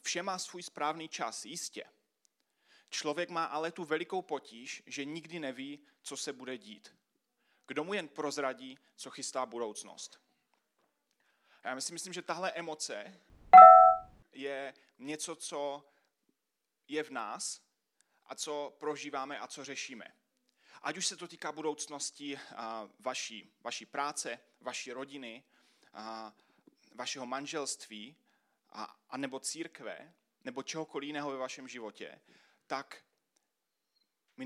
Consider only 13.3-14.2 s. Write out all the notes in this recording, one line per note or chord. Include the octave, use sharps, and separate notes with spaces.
E5 F#5 E6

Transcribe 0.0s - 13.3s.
vše má svůj správný čas, jistě. Člověk má ale tu velikou potíž, že nikdy neví, co se bude dít. Kdo mu jen prozradí, co chystá budoucnost. A já si myslím, že tahle emoce